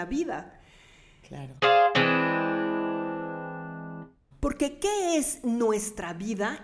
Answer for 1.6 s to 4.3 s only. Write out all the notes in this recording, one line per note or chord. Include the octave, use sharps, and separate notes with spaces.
G#4 C5 D5 F5
E3 G#3 C4 D4